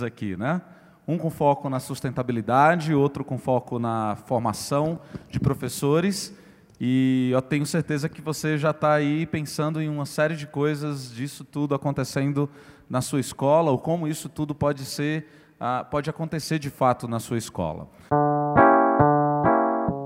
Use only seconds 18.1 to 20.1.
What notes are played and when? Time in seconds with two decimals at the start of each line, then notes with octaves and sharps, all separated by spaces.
18.11 D3
18.56 A#3 C#4 E4 G4
19.00 D3
19.44 A#3 C#4 E4 G4
19.88 C#3